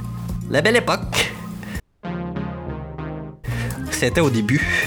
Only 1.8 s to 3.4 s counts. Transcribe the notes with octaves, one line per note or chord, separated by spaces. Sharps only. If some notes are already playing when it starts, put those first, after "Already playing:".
D#2 C#3 F3 G#3
D#2 C#3 F3 G#3
C#2 C3 D#3
C#2 C3 D#3